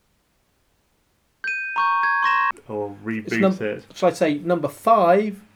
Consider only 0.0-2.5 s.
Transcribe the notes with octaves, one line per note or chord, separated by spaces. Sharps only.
G6 D#7
A#5 C#6 G6
G#6
C6 C#6 A#6 E7